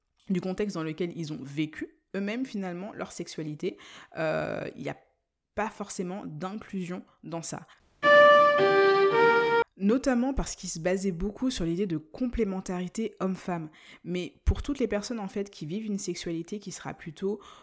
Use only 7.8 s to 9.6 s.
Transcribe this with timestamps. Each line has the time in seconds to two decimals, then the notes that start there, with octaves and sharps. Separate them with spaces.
8.03 D5
8.58 G4
9.14 A#4